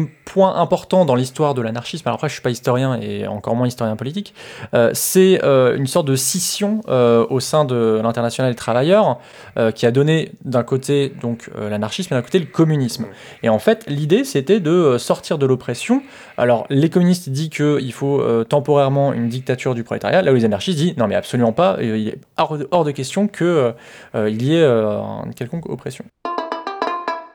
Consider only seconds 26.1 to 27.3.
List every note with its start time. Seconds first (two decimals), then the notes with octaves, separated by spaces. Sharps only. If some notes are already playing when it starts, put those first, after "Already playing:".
26.25 F4
26.38 E4
26.52 E4
26.67 G4
26.82 E4
26.87 F4
27.08 E4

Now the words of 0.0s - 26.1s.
points importants dans l'histoire de l'anarchisme, alors après, je suis pas historien et encore moins historien politique, euh, c'est euh, une sorte de scission euh, au sein de l'international des travailleurs qui a donné d'un côté donc l'anarchisme et d'un côté le communisme. Et en fait, l'idée, c'était de sortir de l'oppression. Alors, les communistes disent qu'il faut temporairement une dictature du prolétariat, là où les anarchistes disent non, mais absolument pas, il est hors de, question qu'il il y ait une quelconque oppression.